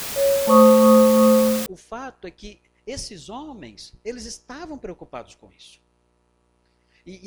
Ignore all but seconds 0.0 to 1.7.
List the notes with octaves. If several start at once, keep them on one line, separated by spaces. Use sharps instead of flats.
C#5
A3 C5 C#6 D#6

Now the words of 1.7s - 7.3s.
o fato é que esses homens, eles estavam preocupados com isso. E,